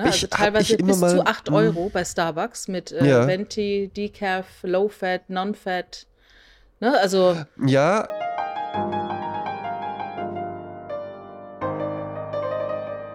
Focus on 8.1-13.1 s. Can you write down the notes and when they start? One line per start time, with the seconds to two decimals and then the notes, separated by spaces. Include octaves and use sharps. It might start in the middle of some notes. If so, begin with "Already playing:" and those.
Already playing: D#5 G#5
8.20 F5
8.38 G5
8.56 G#5
8.74 G#1 G2 F3 G#3 G#5
8.92 G#5
9.10 G5
9.22 A#5
9.34 G#5
9.46 G5
9.64 F5
9.82 G#5
10.00 G5
10.17 G1 G2 F3 G#3 F5
10.36 F5
10.90 D5
11.61 G#1 G#2 D#3 C5
11.80 D5
11.97 D5
12.15 D#5
12.33 D5
12.42 C5
12.51 D#5
12.60 D5
12.69 D#5
12.87 D5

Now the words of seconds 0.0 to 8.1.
ne? Ich, also teilweise bis mal, zu 8 Euro bei Starbucks mit äh, ja. Venti, Decaf, Low Fat, Non-Fat. Ne? Also ja,